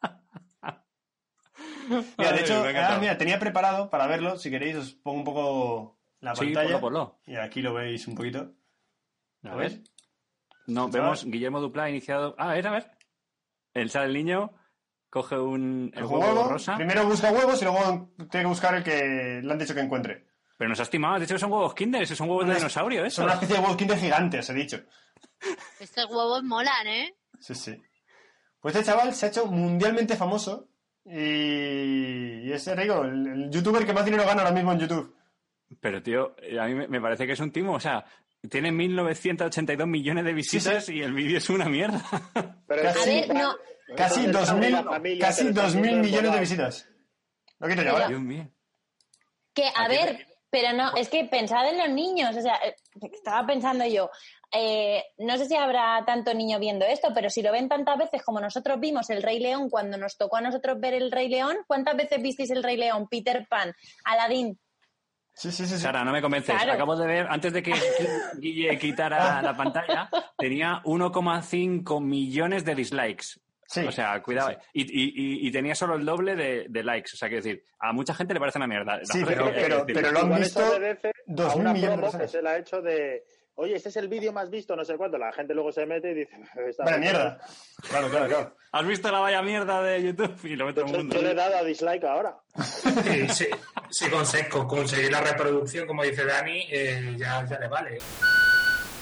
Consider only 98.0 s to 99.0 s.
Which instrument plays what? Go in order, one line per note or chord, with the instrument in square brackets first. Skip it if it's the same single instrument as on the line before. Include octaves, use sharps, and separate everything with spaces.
[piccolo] F#6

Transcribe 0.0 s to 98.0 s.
Mira, de hecho, ah, mira, tenía preparado para verlo, si queréis os pongo un poco la Sí, pantalla. ponlo, ponlo. Y aquí lo veis un poquito. A ver. No, vemos Guillermo Dupla ha iniciado. Ah, a ver, a ver. El sale el niño, coge un el huevo, huevo, rosa. primero busca huevos y luego tiene que buscar el que le han dicho que encuentre. Pero nos has estimado, has dicho que son huevos Kinder, esos son huevos de dinosaurio, eso. Son una especie de huevos Kinder gigantes, he dicho. Estos huevos molan, ¿eh? Sí, sí. Pues este chaval se ha hecho mundialmente famoso y, y es, digo, el, el youtuber que más dinero gana ahora mismo en YouTube. Pero, tío, eh, a mí me- parece que es un timo. O sea, tiene 1.982 millones de visitas y el vídeo es una mierda. Pero A ver, no. Casi Está 2.000 la familia casi 2.000 haciendo millones de visitas. Lo quito mío. Que, a ver, pero no, es que pensad en los niños, o sea, eh, estaba pensando yo, eh, no sé si habrá tanto niño viendo esto, pero si lo ven tantas veces como nosotros vimos el Rey León cuando nos tocó a nosotros ver el Rey León, ¿cuántas veces visteis el Rey León, Peter Pan, Aladdin? Sí, sí, sí. sí. Sara, no me convences. Claro. Acabo de ver, antes de que Guille quitara la pantalla, tenía 1,5 millones de dislikes. Sí. O sea, cuidado. Sí, Y, y- y- y tenía solo el doble de, de likes. O sea, quiero decir, a mucha gente le parece una mierda. La Sí, pero- que- pero- es decir, pero lo han visto 2.000 una millones de que se le ha hecho de oye, este es el vídeo más visto, no sé cuánto. La gente luego se mete y dice, esta Vaya mierda. Claro, claro, claro. ¿Has visto la vaya mierda de YouTube? Y lo ve todo el Yo, mundo. yo le he dado a dislike ahora. Sí, sí, sí, conse- con conseguir la reproducción, como dice Dani, eh, ya, ya le vale.